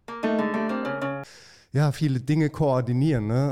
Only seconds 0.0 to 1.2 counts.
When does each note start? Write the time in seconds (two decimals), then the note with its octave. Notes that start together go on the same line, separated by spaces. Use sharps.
0.08 A#3
0.23 A3 D#4
0.38 D3 G#3
0.54 G3 A3
0.69 A#3 C4
0.85 C#3 C#4
1.01 C#3 C#4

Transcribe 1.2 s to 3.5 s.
ja, viele Dinge koordinieren. Ne?